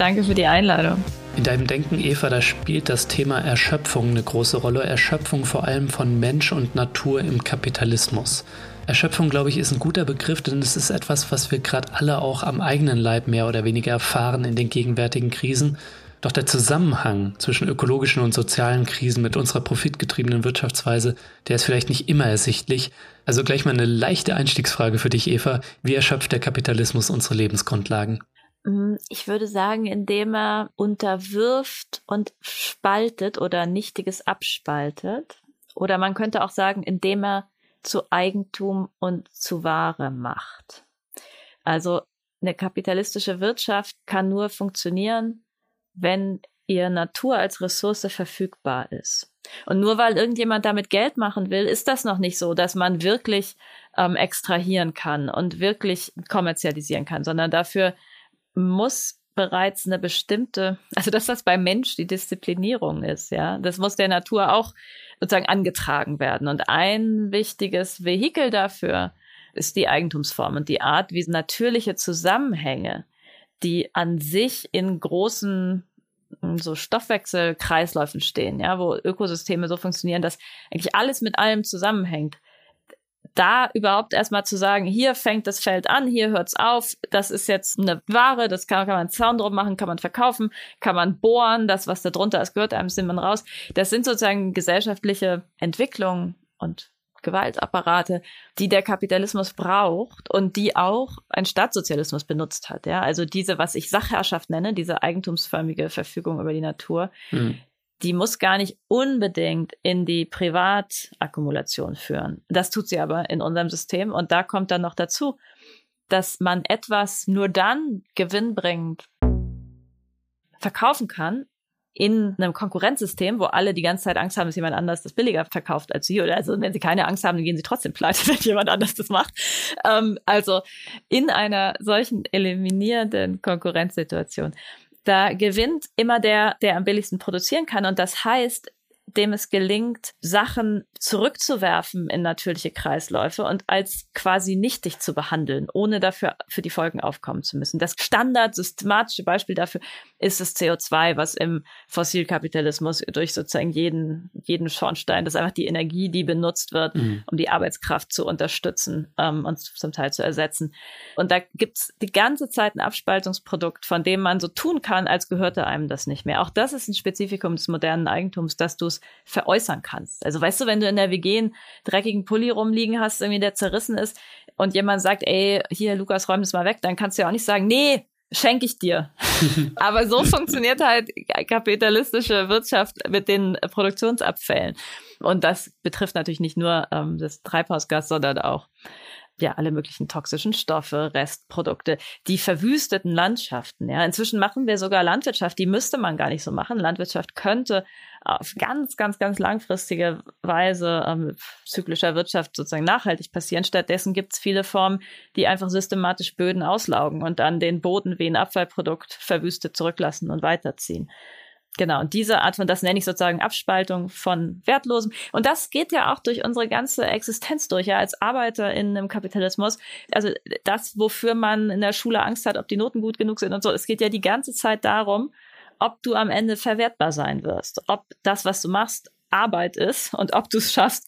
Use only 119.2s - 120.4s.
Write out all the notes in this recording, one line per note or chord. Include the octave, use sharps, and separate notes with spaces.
B1